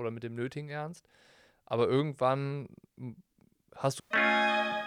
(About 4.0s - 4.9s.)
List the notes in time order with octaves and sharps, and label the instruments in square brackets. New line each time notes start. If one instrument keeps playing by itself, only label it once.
[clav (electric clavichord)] A3 C#4 F4 [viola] D#5 G#5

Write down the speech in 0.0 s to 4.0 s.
oder mit dem nötigen Ernst. Aber irgendwann hast